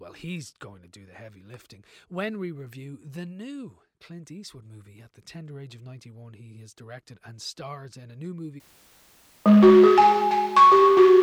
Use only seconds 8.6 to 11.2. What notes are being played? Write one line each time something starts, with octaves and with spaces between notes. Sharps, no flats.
G#3
F#4
G#4
G#5
G#5
C#6
G4
F#4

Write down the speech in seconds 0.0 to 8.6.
Well, he's going to do the heavy lifting when we review the new Clint Eastwood movie. At the tender age of 91, he has directed and stars in a new movie